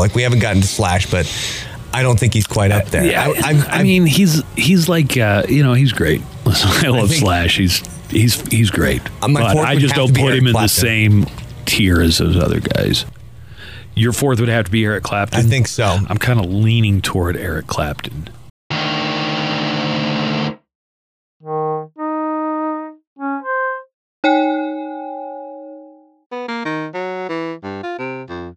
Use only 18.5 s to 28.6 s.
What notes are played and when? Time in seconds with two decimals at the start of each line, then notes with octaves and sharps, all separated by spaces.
18.71 D2 D#3
21.43 D#3
21.99 D#4
23.19 C#4
23.42 C5
24.24 D#4 C#5 G5 G#5
26.32 B3
26.48 A#3
26.65 D#3
26.94 F#3
27.29 E3
27.63 G2
27.83 F4
27.99 C3
28.29 F2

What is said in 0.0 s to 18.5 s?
Like we haven't gotten to Slash, but I don't think he's quite up there. Yeah, I, I, mean, he's he's like uh, you know he's great. I love think- Slash. He's he's he's great. Uh, my but I just don't put Eric him in the same tier as those other guys. Your fourth would have to be Eric Clapton. I think so. I'm kind of leaning toward Eric Clapton,